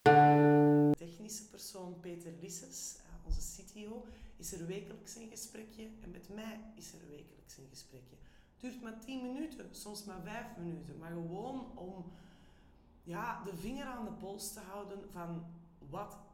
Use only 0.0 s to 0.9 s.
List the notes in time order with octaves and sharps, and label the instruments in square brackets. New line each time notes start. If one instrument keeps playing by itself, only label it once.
[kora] D3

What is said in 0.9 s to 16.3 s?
technische persoon Peter Lisses, eh, onze CTO, is er wekelijks een gesprekje. En met mij is er wekelijks een gesprekje. Het duurt maar 10 minuten, soms maar 5 minuten. Maar gewoon om ja, de vinger aan de pols te houden van wat